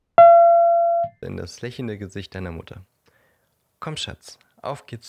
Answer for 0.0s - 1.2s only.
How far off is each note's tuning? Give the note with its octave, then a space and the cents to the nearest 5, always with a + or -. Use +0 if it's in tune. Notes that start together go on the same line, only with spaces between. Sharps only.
F5 -45